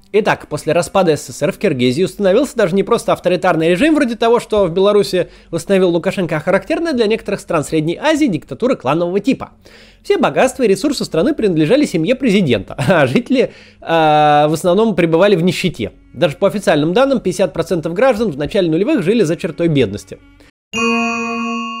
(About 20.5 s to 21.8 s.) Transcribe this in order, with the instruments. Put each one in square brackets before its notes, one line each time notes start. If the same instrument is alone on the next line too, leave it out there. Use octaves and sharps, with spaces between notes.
[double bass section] A#3 [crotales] C#6 D#7 F7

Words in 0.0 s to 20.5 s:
Итак, после распада СССР в Киргизии установился даже не просто авторитарный режим, вроде того, что в Беларуси установил Лукашенко, а характерная для некоторых стран Средней Азии диктатура кланового типа. Все богатства и ресурсы страны принадлежали семье президента, а жители э, в основном пребывали в нищете. Даже по официальным данным, 50% граждан в начале нулевых жили за чертой бедности.